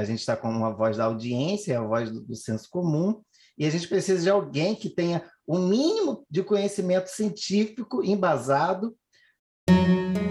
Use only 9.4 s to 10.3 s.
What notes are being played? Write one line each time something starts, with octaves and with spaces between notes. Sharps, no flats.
F#3
G#3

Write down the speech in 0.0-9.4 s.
gente está com uma voz da audiência, a voz do, do senso comum, e a gente precisa de alguém que tenha o um mínimo de conhecimento científico embasado